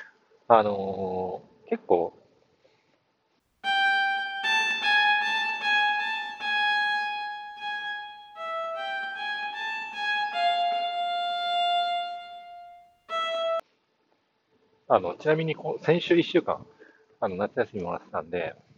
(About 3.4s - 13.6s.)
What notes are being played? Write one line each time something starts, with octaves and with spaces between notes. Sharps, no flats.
G5
A5
G#5
A5
G#5
A5
G#5
G#5
E5
G5
G#5
A5
G#5
F5
F5
E5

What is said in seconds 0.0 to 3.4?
あの結構、